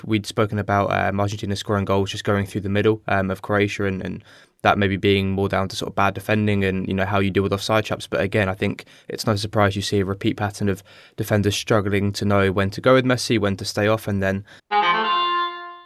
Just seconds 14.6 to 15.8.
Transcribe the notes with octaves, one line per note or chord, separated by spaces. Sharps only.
G#3
F3
A3
F4